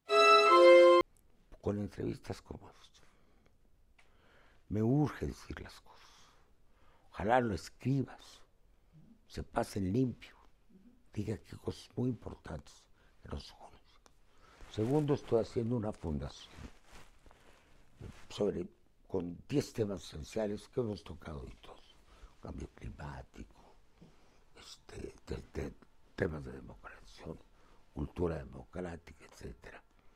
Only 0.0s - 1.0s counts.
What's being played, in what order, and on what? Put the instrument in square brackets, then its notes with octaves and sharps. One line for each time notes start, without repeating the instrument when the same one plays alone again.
[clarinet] G#4 [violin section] E5 E6
[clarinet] F4 [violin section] C5 C6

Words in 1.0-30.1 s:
Con entrevistas como esta. Me urge decir las cosas. Ojalá lo escribas, se pasen limpio, diga que cosas muy importantes que nos unen. Segundo, estoy haciendo una fundación sobre con 10 temas esenciales que hemos tocado hoy todos. Cambio climático, este, temas de democracia, cultura democrática, etc.